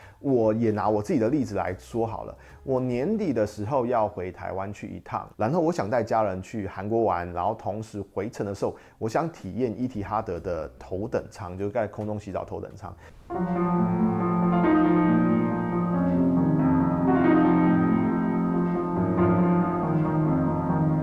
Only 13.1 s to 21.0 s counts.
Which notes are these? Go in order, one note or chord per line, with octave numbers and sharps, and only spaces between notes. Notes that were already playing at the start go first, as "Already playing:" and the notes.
F4
F3 F#3 F#4
F3
A2
A2
F3
F3
F4
F3 D#4
F3
A#2
A#2
F3
F3
F2 C#4
C3
D#3
F2
F2
C3
F#4
F4
F3 D#4
F3
A2
A2
F3
F3
F3
F3
F#2
F#2 F3 F4
F3
F3
D#3
D#3
F2
F2
D#3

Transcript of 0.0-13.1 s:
我也拿我自己的例子来说好了，我年底的时候要回台湾去一趟，然后我想带家人去韩国玩，然后同时回程的时候，我想体验伊提哈德的头等舱，就是在空中洗澡头等舱，